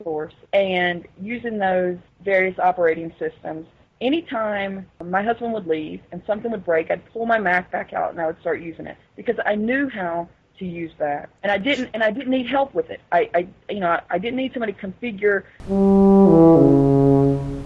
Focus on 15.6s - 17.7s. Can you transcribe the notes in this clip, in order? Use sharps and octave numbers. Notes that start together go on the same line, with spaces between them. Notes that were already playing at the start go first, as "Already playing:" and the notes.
G3
E3
C#3